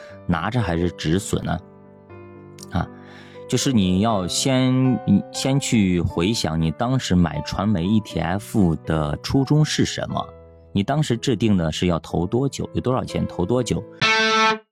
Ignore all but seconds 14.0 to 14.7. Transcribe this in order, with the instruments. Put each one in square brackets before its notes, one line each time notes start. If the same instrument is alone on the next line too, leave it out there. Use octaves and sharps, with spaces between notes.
[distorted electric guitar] A3